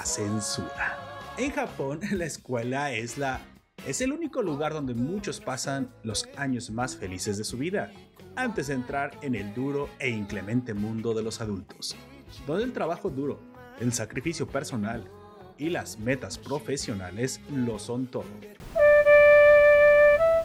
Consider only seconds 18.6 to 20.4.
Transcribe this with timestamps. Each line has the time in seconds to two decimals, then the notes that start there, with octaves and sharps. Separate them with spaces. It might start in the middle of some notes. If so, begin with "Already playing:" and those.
18.75 E5
18.79 D5
19.04 D5
20.18 E5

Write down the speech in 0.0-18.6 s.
censura. En Japón, la escuela es la es el único lugar donde muchos pasan los años más felices de su vida, antes de entrar en el duro e inclemente mundo de los adultos, donde el trabajo duro, el sacrificio personal y las metas profesionales lo son todo.